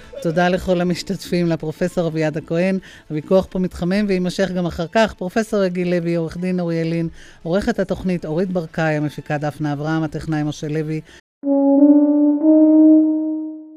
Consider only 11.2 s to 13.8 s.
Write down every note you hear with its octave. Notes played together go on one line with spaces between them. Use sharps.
C#4
D4
D#4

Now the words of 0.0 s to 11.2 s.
תודה לכל המשתתפים, לפרופסור אביעד הכהן. הוויכוח פה מתחמם ויימשך גם אחר כך. פרופסור יגיל לוי, עורך דין אוריאל לין, עורכת התוכנית אורית ברקאי, המפיקה דפנה אברהם, הטכנאי משה לוי.